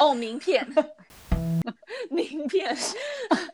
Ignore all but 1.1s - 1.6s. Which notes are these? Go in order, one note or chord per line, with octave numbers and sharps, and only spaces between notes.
E3